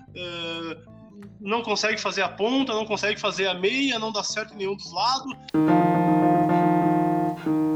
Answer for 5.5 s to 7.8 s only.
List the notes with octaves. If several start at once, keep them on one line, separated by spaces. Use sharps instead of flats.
D#3
F3
D#3
F3
D#3
F3
D#3
F3
D#3
D#3
D#3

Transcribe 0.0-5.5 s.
é, não consegue fazer a ponta, não consegue fazer a meia, não dá certo em nenhum dos lados,